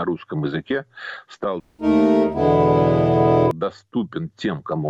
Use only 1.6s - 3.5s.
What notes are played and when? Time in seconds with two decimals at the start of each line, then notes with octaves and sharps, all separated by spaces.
1.81 D#2 A3 D#4 A#4
2.35 E2 B2 D3 G#3 B3 E4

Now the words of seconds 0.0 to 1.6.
русском языке стал